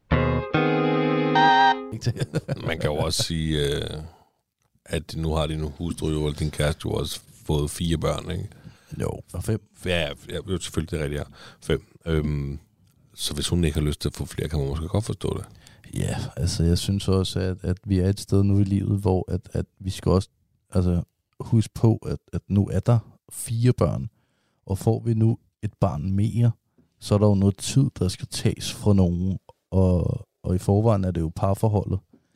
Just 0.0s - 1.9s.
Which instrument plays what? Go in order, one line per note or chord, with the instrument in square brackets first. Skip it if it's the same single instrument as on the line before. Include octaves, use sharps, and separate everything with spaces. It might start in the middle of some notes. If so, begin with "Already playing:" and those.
[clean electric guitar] D#2 B2 [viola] G#4 C5
[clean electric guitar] D#3 B3 [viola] C4 G#4
[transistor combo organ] G5 A#5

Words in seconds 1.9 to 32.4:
ikke til. Man kan jo også sige, øh, at nu har din hustru jo, eller din kæreste jo også fået fire børn, ikke? jo, og fem. Ja, ja, jo, selvfølgelig det er rigtigt, ja. Fem. Øhm, så hvis hun ikke har lyst til at få flere, kan man måske godt forstå det. Ja, altså jeg synes også, at, at vi er et sted nu i livet, hvor at, at vi skal også altså, huske på, at, at nu er der fire børn, og får vi nu et barn mere, så er der jo noget tid, der skal tages fra nogen, og, og i forvejen er det jo parforholdet.